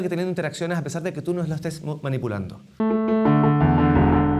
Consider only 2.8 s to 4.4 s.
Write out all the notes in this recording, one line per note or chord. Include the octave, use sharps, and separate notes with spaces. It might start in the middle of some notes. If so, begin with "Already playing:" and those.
Already playing: A3
A3
A3
D3
D3
E2
D3
E1
D3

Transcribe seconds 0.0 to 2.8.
teniendo interacciones a pesar de que tú no lo estés manipulando.